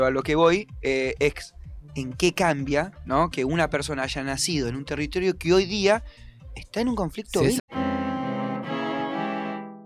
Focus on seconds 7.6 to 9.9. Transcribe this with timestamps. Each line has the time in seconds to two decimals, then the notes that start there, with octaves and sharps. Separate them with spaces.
7.72 F2 E3 G#3 C4 C#4
8.18 C3 E3 G#3 C#4
8.64 C#3 E3 A#3 C#4 E4 G#4
9.10 E3 G#3 E4 G4